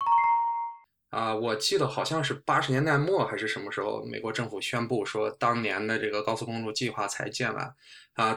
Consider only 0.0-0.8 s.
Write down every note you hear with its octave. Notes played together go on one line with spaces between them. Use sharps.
C#6
A#5
C#6
C7
A#5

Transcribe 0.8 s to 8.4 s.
啊，我记得好像是八十年代末还是什么时候，美国政府宣布说，当年的这个高速公路计划才建完啊。